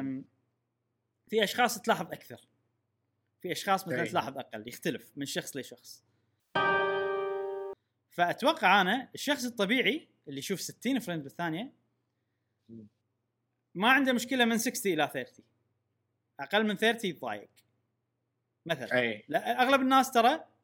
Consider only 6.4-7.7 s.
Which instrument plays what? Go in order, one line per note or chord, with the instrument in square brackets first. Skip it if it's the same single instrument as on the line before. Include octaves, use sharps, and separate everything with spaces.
[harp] G4 G#4 D5 G5 A#5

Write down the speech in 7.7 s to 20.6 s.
فأتوقع أنا الشخص الطبيعي اللي يشوف 60 frame بالثانية. ما عنده مشكلة من 60 إلى 30 أقل من 30 يتضايق مثلا. أي. لا أغلب الناس ترى